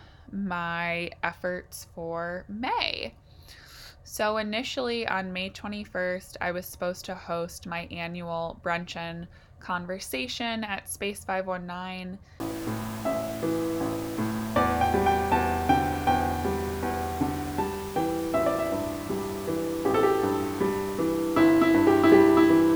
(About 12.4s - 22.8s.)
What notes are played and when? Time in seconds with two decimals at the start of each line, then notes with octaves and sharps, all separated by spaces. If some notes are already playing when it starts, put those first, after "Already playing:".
Already playing: A1 E3
12.67 A2
13.05 A1 E5
13.43 E3
13.80 A1
14.18 A2
14.56 E2 D5
14.81 G5
14.94 G3
15.06 G5
15.32 E2 A5
15.69 D3 G5
16.07 E2 G5
16.45 G3
16.83 E2
17.21 D3
17.58 G3 A5
17.96 E3 G5
18.34 A1 E5
18.46 D5
18.59 E5
18.72 G2
19.09 G3
19.47 E3
19.85 A1 G4
19.94 A4
20.03 G4
20.23 G2
20.61 G3
20.98 E3
21.36 G1 E4
21.61 E4
21.74 G2
21.87 G4
22.03 E4
22.12 G3 G4
22.37 E4
22.50 E3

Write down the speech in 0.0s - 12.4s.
my efforts for May. So, initially on May 21st, I was supposed to host my annual bruncheon conversation at Space 519